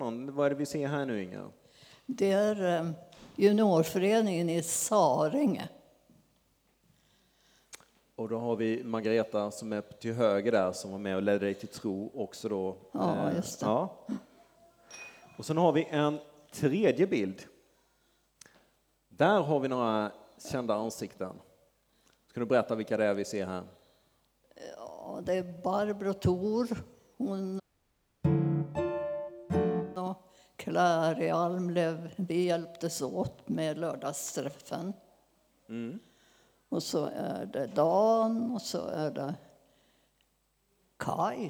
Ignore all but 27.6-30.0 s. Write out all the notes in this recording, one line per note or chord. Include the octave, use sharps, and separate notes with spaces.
D3 F3 F#3 G#3 B3 E4
F4 D5 A5
F3 F#3 A3 D4 F#4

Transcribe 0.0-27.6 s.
någon? Vad är det vi ser här nu, Inger? Det är eh, juniorföreningen i Saringe. Och då har vi Margareta som är till höger där som var med och ledde dig till tro också då. Ja, Eh, just det. Ja. Och sen har vi en tredje bild. Där har vi några kända ansikten. Ska du berätta vilka det är vi ser här? Ja, det är Barbro Thor, hon